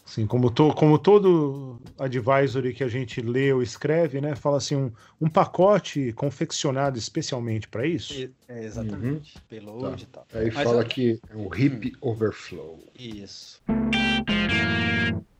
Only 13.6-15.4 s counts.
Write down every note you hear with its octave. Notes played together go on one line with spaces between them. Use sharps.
C#2 A3 B3
G4
F#1 F3 G#3
F#2 A2 E3 A#3